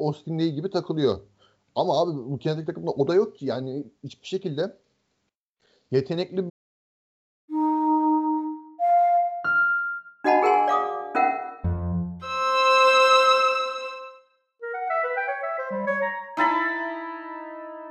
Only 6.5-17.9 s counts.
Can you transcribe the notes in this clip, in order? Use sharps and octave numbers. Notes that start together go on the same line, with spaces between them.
D#4
F5
F6
D4 F#4 D#5 F#5 A5 B5
G#4 A#4 F#5 G#5 C6
D5 F5 D6 D#6
C#4 F4 A#4 E5 F#5
F2
C5 E6
A#4
F#5
E5
B4
G5
C#5
E5
C5
G3
C#5
A#5
D#4 E4 A5 B5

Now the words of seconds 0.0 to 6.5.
Austin Day gibi takılıyor. Ama abi bu Kentucky takımda o da yok ki yani hiçbir şekilde yetenekli